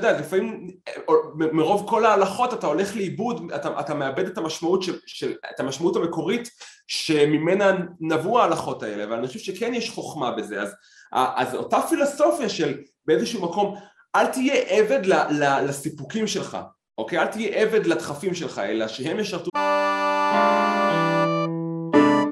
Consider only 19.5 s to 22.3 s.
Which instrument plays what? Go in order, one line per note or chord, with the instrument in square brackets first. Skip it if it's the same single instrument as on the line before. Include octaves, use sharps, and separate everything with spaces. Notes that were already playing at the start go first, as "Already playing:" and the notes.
[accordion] G3 D4 A5 [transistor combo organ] D5
[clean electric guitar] G#3 F4
E3
[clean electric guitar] C3 G#3 [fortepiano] D4 A4 [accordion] D5 B5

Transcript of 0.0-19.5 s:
יודע, לפעמים מרוב כל ההלכות אתה הולך לאיבוד, אתה, אתה מאבד את המשמעות, של, של, את המשמעות המקורית שממנה נבעו ההלכות האלה, אבל אני חושב שכן יש חוכמה בזה, אז, אז אותה פילוסופיה של באיזשהו מקום, אל תהיה עבד ל, ל, לסיפוקים שלך, אוקיי? אל תהיה עבד לדחפים שלך, אלא שהם ישרתו